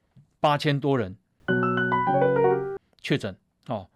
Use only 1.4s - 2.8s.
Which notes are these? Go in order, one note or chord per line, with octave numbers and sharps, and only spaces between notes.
B2 F#3 F#6
E6
F#6
B5
C#3 F#3 G5
C#5
B4
A#4
F#4
G4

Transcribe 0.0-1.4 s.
八千多人